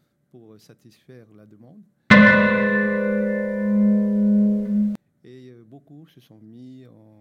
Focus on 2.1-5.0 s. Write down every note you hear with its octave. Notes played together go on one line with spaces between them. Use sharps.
G#3 B4 C5 D5